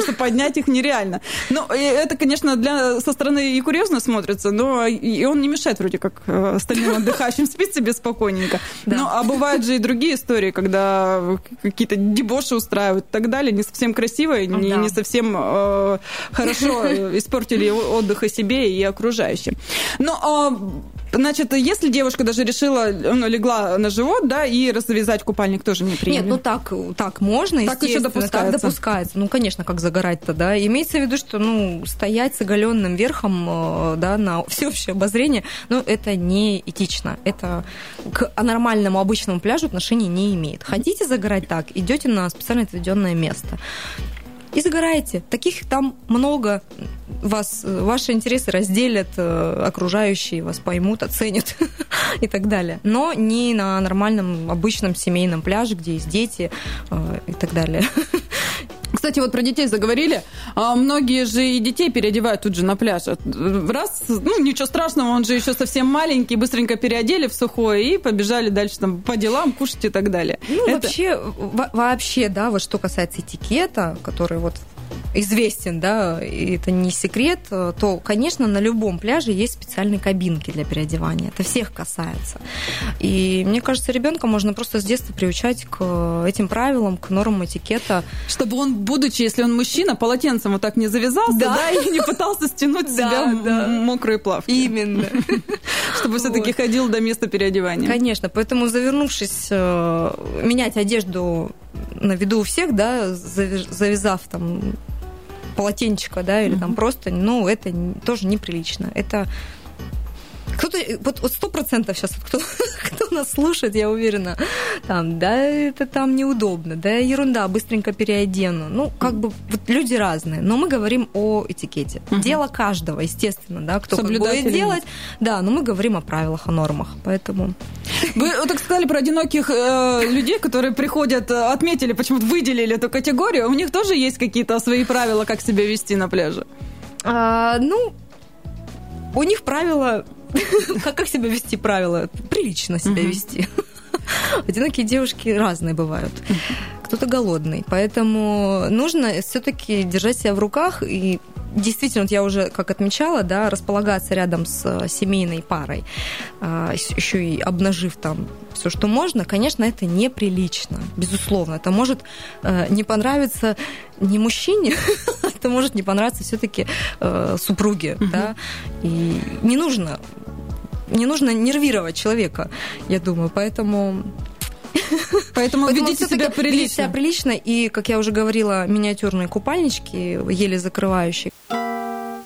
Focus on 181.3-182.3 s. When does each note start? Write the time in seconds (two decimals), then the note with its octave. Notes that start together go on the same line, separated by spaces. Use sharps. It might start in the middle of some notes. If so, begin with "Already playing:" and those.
181.50 A#3 G4 A#4 F5 B5 E6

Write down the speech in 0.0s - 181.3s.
что поднять их нереально. Но это, конечно, для, со стороны и курьезно смотрится, но и он не мешает вроде как э, остальным отдыхающим спить себе спокойненько. Да. Ну, а бывают же и другие истории, когда какие-то дебоши устраивают и так далее, не совсем красиво, не, да. не совсем э, хорошо испортили отдых и себе, и окружающим. Но, э, значит, если девушка даже решила, ну, легла на живот, да, и развязать купальник тоже не приемлемо. Нет, ну так, так можно, так еще допускается. Так допускается. Ну, конечно, как загорать-то, да. Имеется в виду, что, ну, стоять с оголенным верхом, э, да, на всеобщее обозрение, ну, это не этично. Это к нормальному обычному пляжу отношения не имеет. Хотите загорать так, идете на специально отведенное место и загораете. Таких там много. Вас, ваши интересы разделят, э, окружающие вас поймут, оценят и так далее. Но не на нормальном, обычном семейном пляже, где есть дети э, и так далее. Кстати, вот про детей заговорили. А многие же и детей переодевают тут же на пляже. Раз, ну, ничего страшного, он же еще совсем маленький, быстренько переодели в сухое и побежали дальше там по делам, кушать и так далее. Ну, Это... вообще, вообще, да, вот что касается этикета, который вот известен, да, и это не секрет, то, конечно, на любом пляже есть специальные кабинки для переодевания. Это всех касается. И мне кажется, ребенка можно просто с детства приучать к этим правилам, к нормам этикета. Чтобы он, будучи, если он мужчина, полотенцем вот так не завязался, да, да и не пытался стянуть с себя мокрые плавки. Именно. Чтобы все-таки ходил до места переодевания. Конечно, поэтому завернувшись, э, менять одежду на виду у всех, да, завязав там полотенчика, да, или там просто, ну, это тоже неприлично. Это кто-то, вот сто процентов сейчас, кто, кто нас слушает, я уверена, там, да, это там неудобно, да, ерунда, быстренько переодену. Ну, как бы, вот люди разные, но мы говорим о этикете. Угу. Дело каждого, естественно, да, кто как будет делать, да, но мы говорим о правилах, о нормах, поэтому... Вы так сказали про одиноких э, людей, которые приходят, э, отметили, почему-то выделили эту категорию. У них тоже есть какие-то свои правила, как себя вести на пляже? А, ну, у них правила как, как себя вести правила? Прилично себя вести. Одинокие девушки разные бывают. Кто-то голодный. Поэтому нужно все-таки держать себя в руках и действительно, вот я уже, как отмечала, да, располагаться рядом с э, семейной парой, а, еще и обнажив там все, что можно, конечно, это неприлично, безусловно. Это может э, не понравиться не мужчине, это может не понравиться все-таки э, супруге, да, и не нужно не нужно нервировать человека, я думаю, поэтому Поэтому, Поэтому ведите себя прилично. себя прилично. И, как я уже говорила, миниатюрные купальнички, еле закрывающие,